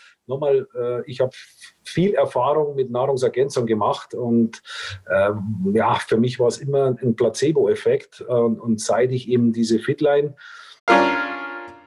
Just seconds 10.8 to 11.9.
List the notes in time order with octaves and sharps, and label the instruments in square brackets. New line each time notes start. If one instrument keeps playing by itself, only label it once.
[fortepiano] C#4 D4 F4 A#4 F5